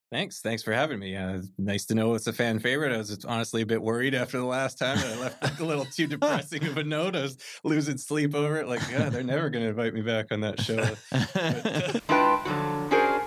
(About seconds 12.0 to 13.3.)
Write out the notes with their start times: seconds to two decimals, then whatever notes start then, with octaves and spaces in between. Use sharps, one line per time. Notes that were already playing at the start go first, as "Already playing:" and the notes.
12.09 G#3 D4 E4 F4 B4 G5
12.45 D3 F3 F#3 F#4
12.91 C#4 D4 F#4 G#4 A#4 C5